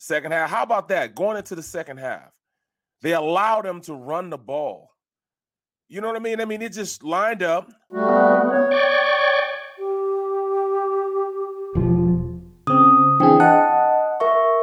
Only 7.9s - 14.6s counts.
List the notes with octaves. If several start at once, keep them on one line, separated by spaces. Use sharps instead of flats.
G3 A3 F#4
B3
C#5
D5 G5 C#6
G4
E1 F3
C#3 C4 D#6
E3 C4 D4 G#4 G5
D#5 F#5 A5
A#4 E5 C#6